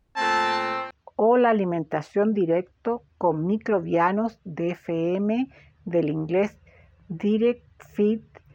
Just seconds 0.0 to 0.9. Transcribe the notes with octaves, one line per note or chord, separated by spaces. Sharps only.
A#2 A3 C4 A5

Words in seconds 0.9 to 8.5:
o la alimentación directa con microbianos DFM del inglés Direct Feed